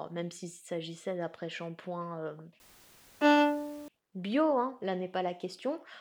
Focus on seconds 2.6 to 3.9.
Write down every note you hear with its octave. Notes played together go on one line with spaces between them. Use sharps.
D4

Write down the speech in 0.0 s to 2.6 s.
même s'il s'agissait d'après-shampoings euh,